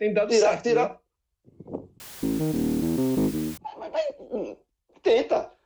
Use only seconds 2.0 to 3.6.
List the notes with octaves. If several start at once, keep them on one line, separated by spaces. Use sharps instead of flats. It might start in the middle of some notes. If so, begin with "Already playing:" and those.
A1
D#3
D#1
E2
C3
G#1
D#2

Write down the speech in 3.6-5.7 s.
mas, mas, hum, tenta.